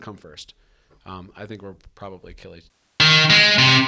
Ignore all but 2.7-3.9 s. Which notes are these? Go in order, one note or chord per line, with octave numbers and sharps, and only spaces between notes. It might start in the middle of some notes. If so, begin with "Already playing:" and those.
D#3
G#3
C3